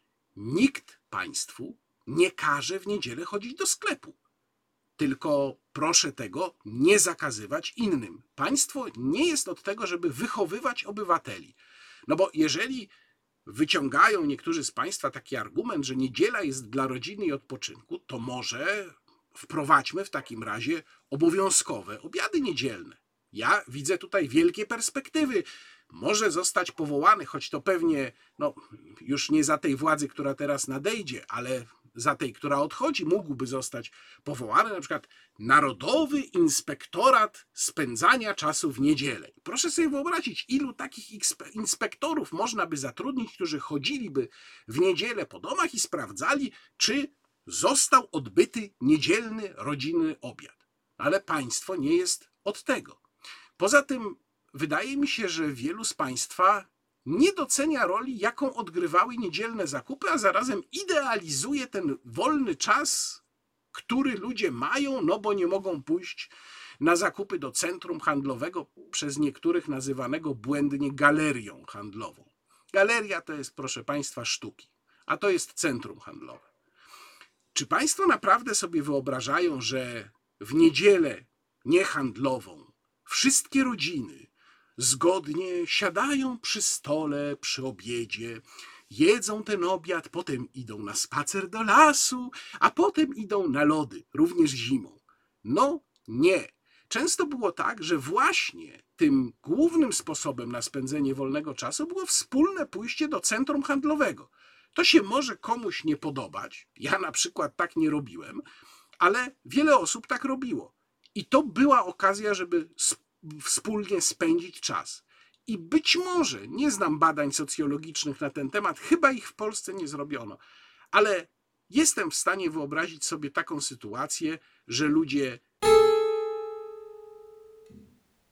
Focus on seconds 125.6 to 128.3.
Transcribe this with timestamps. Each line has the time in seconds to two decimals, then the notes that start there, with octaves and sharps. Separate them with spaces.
125.63 G#4 A4